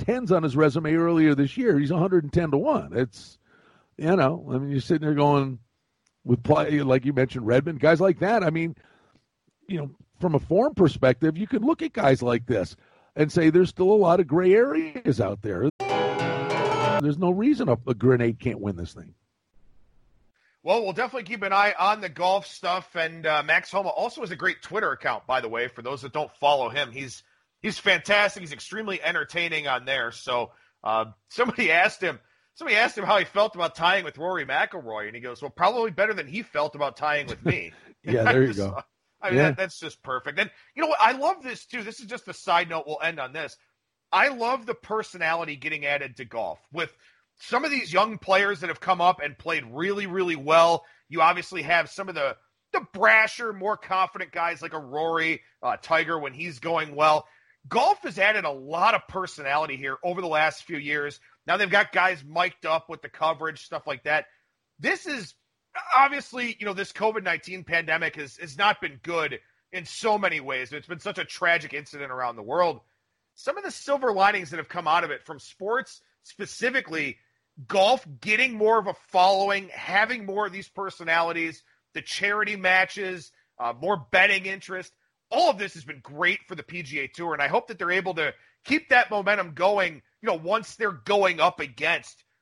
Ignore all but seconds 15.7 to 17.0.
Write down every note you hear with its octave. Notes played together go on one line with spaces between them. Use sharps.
G4
C#3 E3 G#3 G#4
C#3 E3 G#3
C#3 E3 G#3 A#4
A4
G#4
A4
D3 F3 G#3